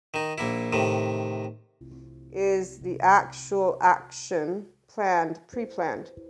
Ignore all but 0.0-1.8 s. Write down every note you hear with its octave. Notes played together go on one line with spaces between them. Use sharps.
D#3 D#4
A#1 A#3 E4
A2 C3 D#3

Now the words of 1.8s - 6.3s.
is the actual action planned, pre planned,